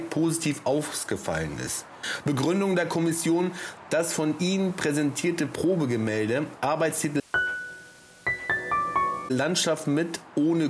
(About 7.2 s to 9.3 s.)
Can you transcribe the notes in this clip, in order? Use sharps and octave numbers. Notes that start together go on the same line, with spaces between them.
F#6
B6
A6
D6
C#6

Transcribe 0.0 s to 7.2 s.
positiv ausgefallen ist. Begründung der Kommission, das von Ihnen präsentierte Probegemälde, Arbeitstitel